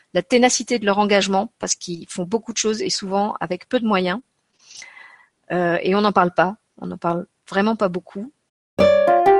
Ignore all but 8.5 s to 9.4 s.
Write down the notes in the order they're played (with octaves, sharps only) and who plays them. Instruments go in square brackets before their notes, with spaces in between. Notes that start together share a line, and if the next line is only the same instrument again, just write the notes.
[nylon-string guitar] C#5 D5
[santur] F4
G4